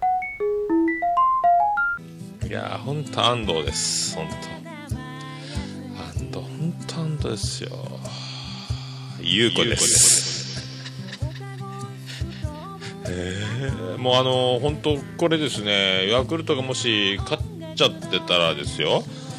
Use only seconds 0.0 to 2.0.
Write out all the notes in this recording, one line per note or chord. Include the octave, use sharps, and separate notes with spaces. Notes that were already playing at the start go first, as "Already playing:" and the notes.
F#5
C#7
G#4
E4
B6
F5
C6
F5
G#5
F6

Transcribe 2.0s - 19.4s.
いやーほんと安堵です。ほんと安堵ほんと安堵ですよ。ゆうこですもうあの本当これですねヤクルトがもし勝っちゃってたらですよ、